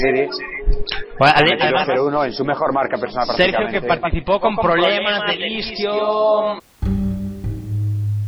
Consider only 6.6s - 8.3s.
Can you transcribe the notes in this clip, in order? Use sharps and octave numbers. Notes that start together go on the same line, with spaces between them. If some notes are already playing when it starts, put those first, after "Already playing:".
G2 G3
G#2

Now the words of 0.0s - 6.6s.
serie además, 22-0-1 en su mejor marca personal Sergio que participó con problemas de isquio,